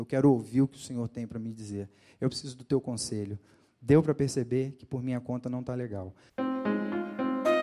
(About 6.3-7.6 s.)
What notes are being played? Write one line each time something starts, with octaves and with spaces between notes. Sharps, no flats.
C4
G#3
F4
C4
F4 D#5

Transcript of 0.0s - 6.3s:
Eu quero ouvir o que o Senhor tem para me dizer. Eu preciso do teu conselho. Deu para perceber que por minha conta não está legal.